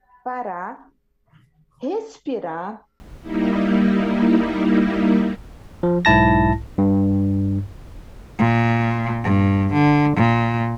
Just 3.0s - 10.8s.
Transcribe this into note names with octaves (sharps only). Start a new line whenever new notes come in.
G3 A#3 D#4 E4
F3
B1 G#2 E4 A5 A#6
G2
A#2
G2
D3
A#2